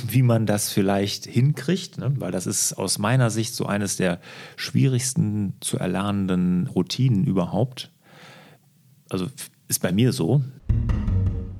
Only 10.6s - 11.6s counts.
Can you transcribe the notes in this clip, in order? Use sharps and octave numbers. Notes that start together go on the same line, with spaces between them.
A#2
G#2
F#2
F#2